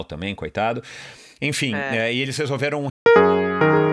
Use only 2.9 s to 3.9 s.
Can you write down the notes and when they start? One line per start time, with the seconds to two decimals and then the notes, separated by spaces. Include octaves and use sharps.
3.06 A#4
3.16 F#2 G#4
3.61 D#3 A#4
3.73 G#4